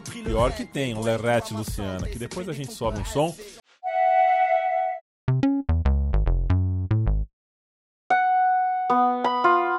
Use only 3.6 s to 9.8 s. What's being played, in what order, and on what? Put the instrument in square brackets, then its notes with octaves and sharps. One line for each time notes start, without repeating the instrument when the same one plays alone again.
[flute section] E5 F#5
[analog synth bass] C3
C#4
E2
C#2
G#1
F1
F#2
A2
G#1
[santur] F#5
B3
B5
F4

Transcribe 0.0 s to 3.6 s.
Pior que tem, o Lerrat Luciana, que depois a gente sobe um som.